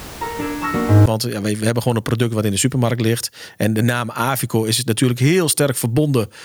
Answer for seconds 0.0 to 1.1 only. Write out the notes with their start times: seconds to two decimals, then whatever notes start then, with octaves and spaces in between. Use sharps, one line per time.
0.21 A4 A#4 A#5
0.39 D4 A4 G#6
0.62 A5 C#6 E6 F6 A#6
0.74 A#3 B3 F#4 A#4 D5
0.88 G#2